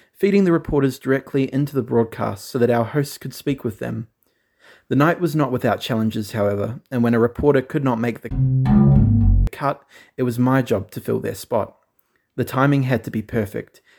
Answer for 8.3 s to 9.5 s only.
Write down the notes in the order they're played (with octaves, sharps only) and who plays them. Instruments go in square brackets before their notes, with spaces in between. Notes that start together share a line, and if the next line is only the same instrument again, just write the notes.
[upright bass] C3
C#2 F#3
G#1 A#3
F#1